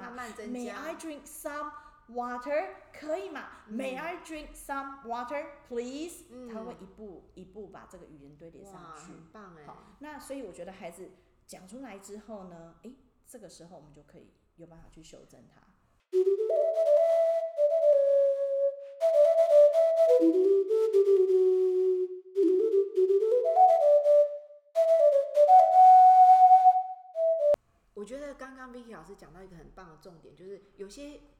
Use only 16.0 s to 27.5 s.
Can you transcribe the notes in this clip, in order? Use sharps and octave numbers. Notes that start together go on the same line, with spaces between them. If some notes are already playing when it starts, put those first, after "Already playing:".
F#4
G4
A4
E5
D5
E5
E5
D5
E5
D5
E5
D5
C#5
E5
D5
E5
E5
D5
E5
E5
B4
E4
F#4
G4
A4
G4
G4
F#4
F#4
G4
E4
F#4
A4
G4
F#4
G4
A4
B4
E5
F#5
E5
D5
D5
E5
E5
D5
C#5
D5
F#5
E5
F#5
E5
D5